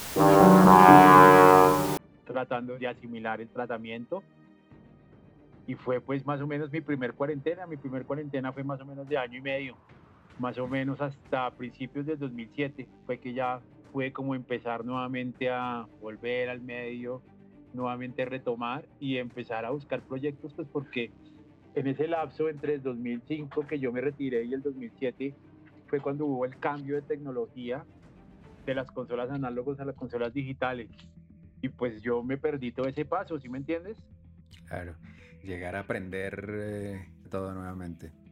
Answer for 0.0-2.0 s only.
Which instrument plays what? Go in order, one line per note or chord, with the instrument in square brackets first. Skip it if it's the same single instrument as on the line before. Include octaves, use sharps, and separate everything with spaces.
[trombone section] G2 [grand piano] D#3
[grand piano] F#3
[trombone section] F#2 [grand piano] G3
[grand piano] D3